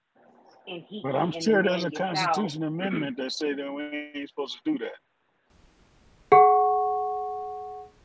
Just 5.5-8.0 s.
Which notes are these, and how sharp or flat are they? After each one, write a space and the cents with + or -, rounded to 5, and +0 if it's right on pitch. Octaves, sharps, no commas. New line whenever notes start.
G#4 +25 F#5 +0 C#6 -10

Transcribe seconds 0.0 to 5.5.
and he But I'm and sure there's a man gets out, amendment that say that we ain't supposed to do that.